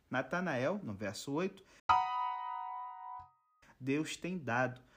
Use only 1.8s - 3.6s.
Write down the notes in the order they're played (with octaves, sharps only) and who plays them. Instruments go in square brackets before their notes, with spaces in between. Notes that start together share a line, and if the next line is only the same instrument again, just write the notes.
[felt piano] F#5 A#5 B5 D#6